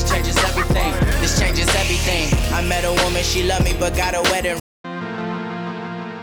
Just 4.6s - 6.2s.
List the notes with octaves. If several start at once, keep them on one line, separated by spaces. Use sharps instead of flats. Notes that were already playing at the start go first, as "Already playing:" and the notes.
F3 C4
A2 A#3
F3 A3
A2 A#3
F3
A2
F3
A2